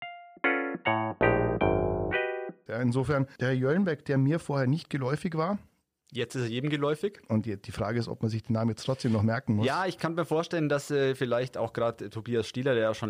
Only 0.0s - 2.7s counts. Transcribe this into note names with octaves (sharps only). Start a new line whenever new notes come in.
F5
C#4 F4 A4 B4 D5 F#5
A2 C#5 F#5 A#5
A#1 A2 G#3 D#4 G4 A#5
G#1 F#2 G5
F#4 G4 B4 D#5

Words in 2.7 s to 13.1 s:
Ja, insofern, der Herr Jöllenbeck, der mir vorher nicht geläufig war, Jetzt ist er jedem geläufig. Und die, die, Frage ist, ob man sich den Namen jetzt trotzdem noch merken muss. Ja, ich kann mir vorstellen, dass äh, vielleicht auch gerade Tobias Stieler, der ja schon